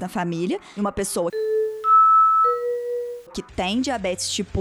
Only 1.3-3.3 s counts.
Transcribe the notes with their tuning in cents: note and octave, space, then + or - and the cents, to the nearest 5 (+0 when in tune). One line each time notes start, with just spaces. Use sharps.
A4 -20
E6 -15
B4 -40